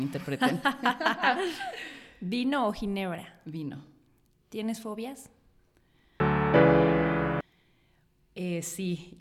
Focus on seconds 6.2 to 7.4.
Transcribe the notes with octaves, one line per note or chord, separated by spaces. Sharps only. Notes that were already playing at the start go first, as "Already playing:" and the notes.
Already playing: D2 D3 F#3 A4
C#2 C#3 E3 B4 D5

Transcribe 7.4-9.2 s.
Eh, sí,